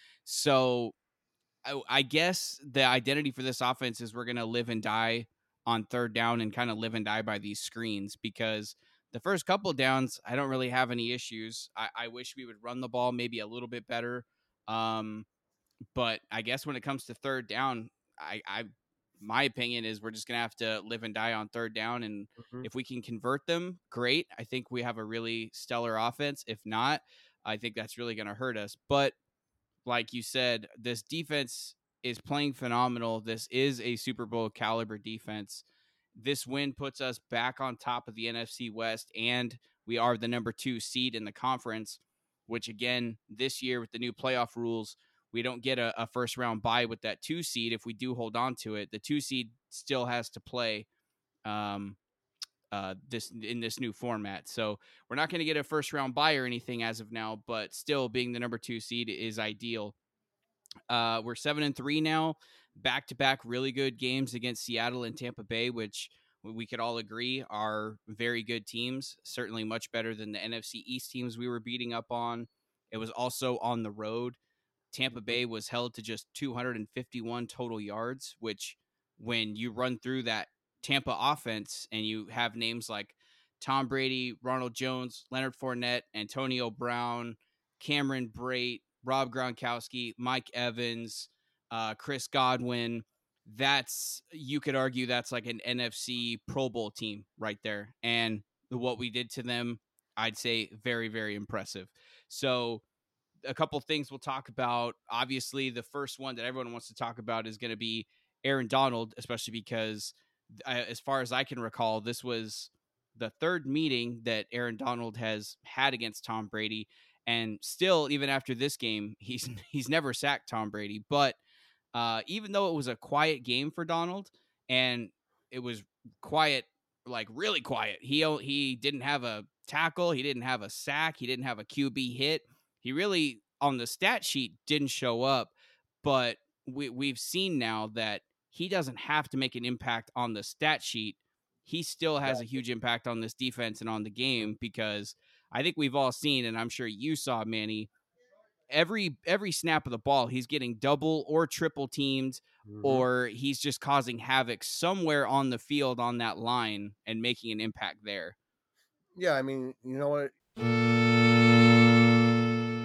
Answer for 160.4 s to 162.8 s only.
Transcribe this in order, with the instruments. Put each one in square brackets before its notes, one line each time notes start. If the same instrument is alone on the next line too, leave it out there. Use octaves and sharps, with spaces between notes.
[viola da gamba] A#2 A4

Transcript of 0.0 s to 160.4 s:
So I, guess the identity for this offense is we're going to live and die on third down and kind of live and die by these screens because the first couple downs, I don't really have any issues. I, I wish we would run the ball maybe a little bit better. Um, but I guess when it comes to third down, I, I my opinion is we're just gonna have to live and die on third down, and mm-hmm. if we can convert them, great. I think we have a really stellar offense. If not, I think that's really gonna hurt us. But like you said, this defense is playing phenomenal. This is a Super Bowl caliber defense. This win puts us back on top of the NFC West, and we are the number two seed in the conference. Which again, this year with the new playoff rules we don't get a, a first round bye with that two seed if we do hold on to it. The two seed still has to play um, uh, this in this new format. So we're not going to get a first round bye or anything as of now, but still being the number two seed is ideal. Uh, we're seven and three now, back to back really good games against Seattle and Tampa Bay, which we could all agree are very good teams. Certainly much better than the NFC East teams we were beating up on. It was also on the road. Tampa Bay was held to just 251 total yards, which when you run through that Tampa offense and you have names like Tom Brady, Ronald Jones, Leonard Fournette, Antonio Brown, Cameron Brate, Rob Gronkowski, Mike Evans, uh, Chris Godwin. That's you could argue that's like an NFC Pro Bowl team right there. And what we did to them, I'd say very, very impressive. So a couple things we'll talk about. Obviously, the first one that everyone wants to talk about is going to be Aaron Donald, especially because, as far as I can recall, this was the third meeting that Aaron Donald has had against Tom Brady, and still, even after this game, he's he's never sacked Tom Brady. But uh, even though it was a quiet game for Donald, and it was quiet, like really quiet, he he didn't have a tackle, he didn't have a sack, he didn't have a QB hit he really on the stat sheet didn't show up, but we we've seen now that he doesn't have to make an impact on the stat sheet. He still has a huge impact on this defense and on the game because I think we've all seen, and I'm sure you saw, Manny. Every every snap of the ball, he's getting double or triple teamed, mm-hmm. or he's just causing havoc somewhere on the field on that line and making an impact there yeah, I mean, you know what?